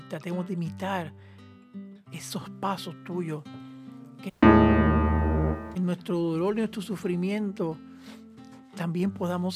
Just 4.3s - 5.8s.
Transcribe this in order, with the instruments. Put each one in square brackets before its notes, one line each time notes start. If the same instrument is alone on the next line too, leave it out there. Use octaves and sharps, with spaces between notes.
[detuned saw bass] D#2 [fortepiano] A2 G#3